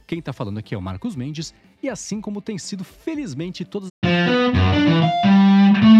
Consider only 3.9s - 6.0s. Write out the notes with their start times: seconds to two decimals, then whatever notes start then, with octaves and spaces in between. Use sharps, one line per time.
4.04 F3
4.26 B3
4.54 F#2
4.72 D4
4.87 E3
5.02 F5
5.23 G3
5.82 A3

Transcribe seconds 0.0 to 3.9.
Quem tá falando aqui é o Marcos Mendes, e assim como tem sido felizmente todas